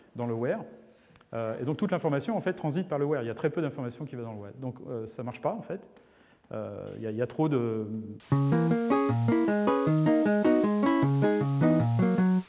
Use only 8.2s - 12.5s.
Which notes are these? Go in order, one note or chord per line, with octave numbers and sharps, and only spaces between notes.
C#3
E3 A#3
A#3
C#4 G#4 C#5
A#2
A#3 E4
G#3
C#4 G#4 B4
D#3
A#3 D#4
G#3
B3 D#4 F#4
G#3
C#4 E4
C#3
G#3 D#4 G#4
C#3
E3 B3 D#4
A#2
F#3 A#3
F#3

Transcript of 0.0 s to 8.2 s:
dans le where. et donc toute l'information en fait transite par le where. Il y a très peu d'informations qui va dans le watt. Donc ça ne marche pas en fait. Euh, il y, a trop de,